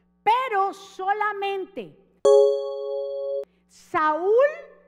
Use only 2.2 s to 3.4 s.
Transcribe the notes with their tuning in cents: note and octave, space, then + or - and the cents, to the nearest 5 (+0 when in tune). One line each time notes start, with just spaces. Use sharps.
G#4 +0 C#5 +0